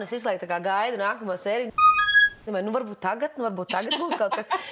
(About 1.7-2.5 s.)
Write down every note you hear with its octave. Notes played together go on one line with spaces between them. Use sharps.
D#6
D#6
G#6